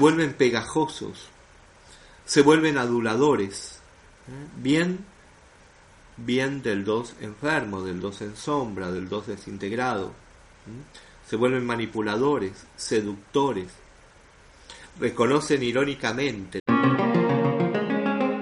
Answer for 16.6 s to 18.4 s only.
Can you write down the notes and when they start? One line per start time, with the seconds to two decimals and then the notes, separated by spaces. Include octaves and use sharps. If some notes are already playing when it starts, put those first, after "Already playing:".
16.69 A#2 C#4
16.83 C3
16.98 G3 A#3
17.14 F3
17.29 C#3
17.44 C#3
17.60 F3
17.74 G#3
17.90 G#3 C#4
18.06 C#4
18.20 C4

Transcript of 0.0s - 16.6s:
vuelven pegajosos, se vuelven aduladores, ¿eh? bien bien del 2 enfermo, del 2 en sombra, del 2 desintegrado. Se vuelven manipuladores, seductores. Reconocen irónicamente